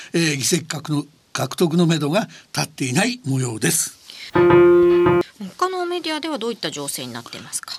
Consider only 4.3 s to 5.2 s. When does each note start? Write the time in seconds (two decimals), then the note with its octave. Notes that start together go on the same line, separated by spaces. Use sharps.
4.35 F3
4.50 F3
5.06 F3